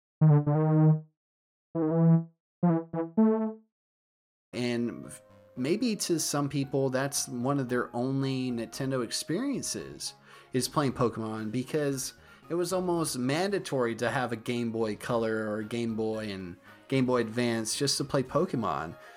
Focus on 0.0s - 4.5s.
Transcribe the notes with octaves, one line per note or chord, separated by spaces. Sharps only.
D#3
D3
D3
D#3
E3
D#3
E3
F3
E3
E3
A3